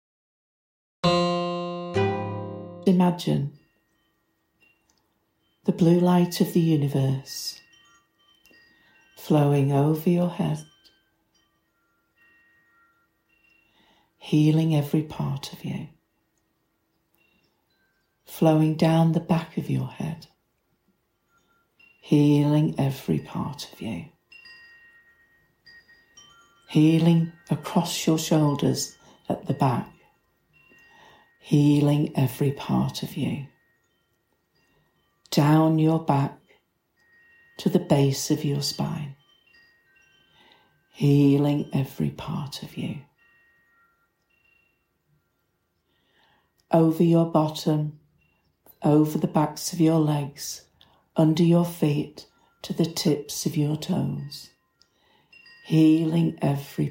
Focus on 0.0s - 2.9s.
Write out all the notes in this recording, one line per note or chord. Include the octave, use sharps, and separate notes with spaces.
F3
G#2 G4 B4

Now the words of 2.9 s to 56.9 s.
imagine the blue light of the universe flowing over your head, healing every part of you, flowing down the back of your head, healing every part of you, healing across your shoulders at the back, healing every part of you down your back to the base of your spine, healing every part of you. Over your bottom, over the backs of your legs, under your feet, to the tips of your toes, healing every